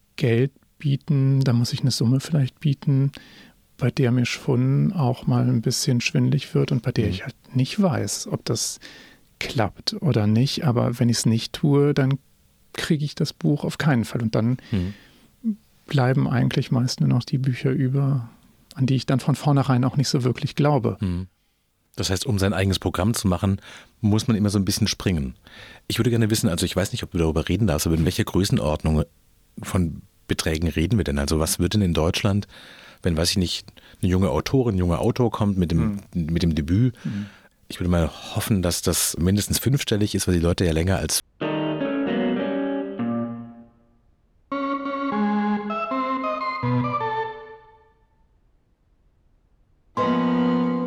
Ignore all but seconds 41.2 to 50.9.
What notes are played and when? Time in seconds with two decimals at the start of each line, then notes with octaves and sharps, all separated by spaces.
41.41 D#3 G3 A3 D#4
41.81 A3 C#4
42.06 G#2 F#3 A#3 B3
42.36 G3 C#4
42.99 A#2
44.52 C#4
44.85 C#4
45.12 G#3
45.70 E5
45.91 C4
46.24 D#5
46.41 C6
46.63 B2
46.84 D5
47.01 A4
49.97 F3 A#3 B3 C#4 B4 D#5 C6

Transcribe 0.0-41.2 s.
Geld bieten, da muss ich eine Summe vielleicht bieten, bei der mir schon auch mal ein bisschen schwindlig wird und bei der mhm. ich halt nicht weiß, ob das klappt oder nicht. Aber wenn ich es nicht tue, dann kriege ich das Buch auf keinen Fall. Und dann mhm. bleiben eigentlich meist nur noch die Bücher über, an die ich dann von vornherein auch nicht so wirklich glaube. Mhm. Das heißt, um sein eigenes Programm zu machen, muss man immer so ein bisschen springen. Ich würde gerne wissen, also ich weiß nicht, ob du darüber reden darfst, aber in welcher Größenordnung von Beträgen reden wir denn? Also was wird denn in Deutschland, wenn, weiß ich nicht, eine junge Autorin, ein junger Autor kommt mit dem, mhm. mit dem Debüt? Mhm. Ich würde mal hoffen, dass das mindestens fünfstellig ist, weil die Leute ja länger als